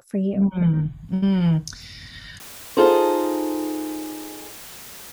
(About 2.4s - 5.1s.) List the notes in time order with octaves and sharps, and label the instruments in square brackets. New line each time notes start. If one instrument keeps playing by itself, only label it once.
[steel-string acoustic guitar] D#4 F4 G#4 A4 C5